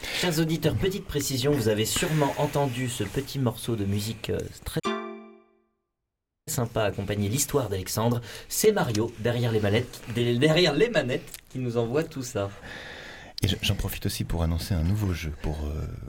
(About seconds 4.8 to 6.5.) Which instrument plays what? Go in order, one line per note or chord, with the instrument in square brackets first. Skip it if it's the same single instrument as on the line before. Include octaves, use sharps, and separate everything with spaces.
[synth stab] A3 F4 G4 D6 D7